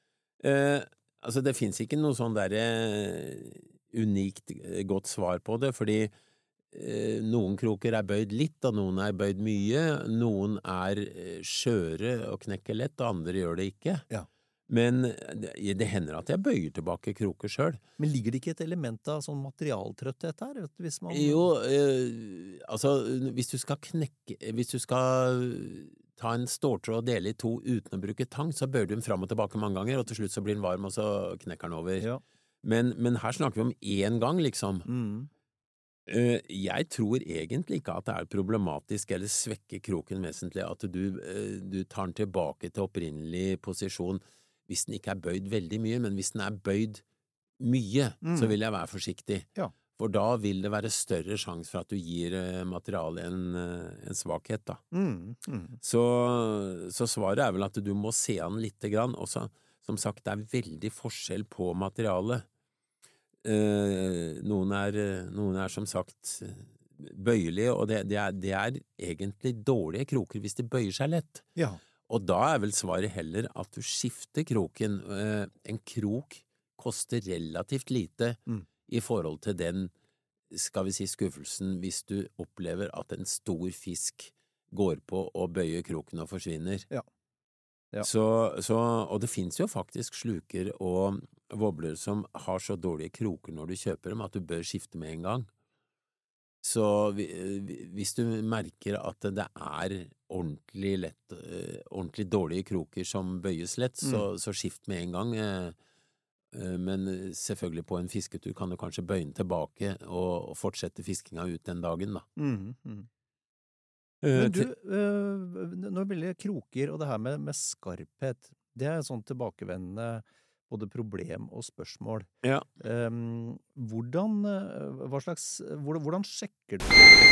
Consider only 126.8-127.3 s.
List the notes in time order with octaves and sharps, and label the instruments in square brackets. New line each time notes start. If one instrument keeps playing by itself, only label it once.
[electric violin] C7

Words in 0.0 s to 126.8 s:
Eh, altså, det fins ikke noe sånn derre unikt godt svar på det, fordi Eh, noen kroker er bøyd litt, og noen er bøyd mye. Noen er eh, skjøre og knekker lett, og andre gjør det ikke. Ja. Men det hender at jeg bøyer tilbake kroker sjøl. Men ligger det ikke et element av sånn materialtrøtthet her? Hvis man... Jo, eh, altså hvis du skal knekke Hvis du skal ta en ståltråd og dele i to uten å bruke tang, så bøyer du den fram og tilbake mange ganger, og til slutt så blir den varm, og så knekker den over. Ja. Men, men, her snakker vi om én gang, liksom. Mm. Eh, Jeg tror egentlig ikke at det er problematisk eller svekker kroken vesentlig at du, eh, du tar den tilbake til opprinnelig posisjon hvis den ikke er bøyd veldig mye, men hvis den er bøyd mye, så vil jeg være forsiktig. Ja. For da vil det være større sjanse for at du gir eh, materialet en, en svakhet, da. Mm, mm. Så, så svaret er vel at du må se an lite grann. Også, som sagt, det er veldig forskjell på materialet. Eh, noen, er, noen er som sagt bøyelige, og det, det, er, det er egentlig dårlige kroker hvis de bøyer seg lett. Ja. Og da er vel svaret heller at du skifter kroken. Eh, En krok koster relativt lite Mm. i forhold til den, skal vi si, skuffelsen hvis du opplever at en stor fisk går på og bøyer kroken og forsvinner. Ja. Ja. Så, så, og det finnes jo faktisk sluker og wobbler som har så dårlige kroker når du kjøper dem at du bør skifte med en gang. Så hvis du merker at det er ordentlig lett, eh, ordentlig dårlige kroker som bøyes lett, så, så skift med en gang. eh, eh, Men selvfølgelig på en fisketur kan du kanskje bøye den tilbake og fortsette fiskinga ut den dagen, da. Mm, mm. Eh, Men du, øh, når det gjelder kroker og det her med, med skarphet, det er sånn tilbakevendende både problem og spørsmål. Ja. Ehm, hvordan, hva slags, hvordan, sjekker